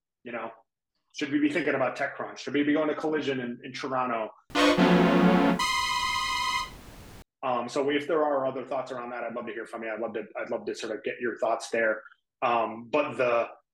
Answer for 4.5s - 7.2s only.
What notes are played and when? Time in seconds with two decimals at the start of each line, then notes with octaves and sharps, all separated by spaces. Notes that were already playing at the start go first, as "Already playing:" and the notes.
4.55 D4 F4 B4 C5 D#5 C#6
4.77 F3 F#3 A3 B3 C#4 F4
5.59 B5 C6 D#6 C7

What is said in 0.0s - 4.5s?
you know, should we be thinking about TechCrunch? Should we be going to Collision in, in Toronto?